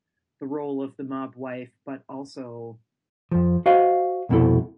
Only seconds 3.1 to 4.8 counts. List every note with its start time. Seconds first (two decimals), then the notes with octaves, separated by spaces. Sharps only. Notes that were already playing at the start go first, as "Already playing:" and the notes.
3.31 F2 F3
3.66 F#4 C5 D#5 F5
4.29 C2 F2 B2 C4 E4 A4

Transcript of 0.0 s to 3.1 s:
the role of the mob wife, but also